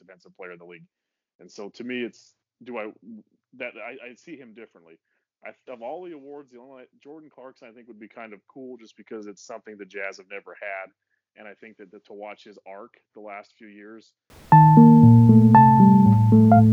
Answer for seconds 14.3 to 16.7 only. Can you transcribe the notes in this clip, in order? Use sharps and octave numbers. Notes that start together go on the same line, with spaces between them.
D#3 A5
A#3
A#2
A3
C3 A5
G3
A2
A3
F5
A2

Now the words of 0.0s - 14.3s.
defensive player in the league. And so to me, it's do I that I, I see him differently. I, of all the awards, the only Jordan Clarkson I think would be kind of cool just because it's something the Jazz have never had, and I think that the, to watch his arc the last few years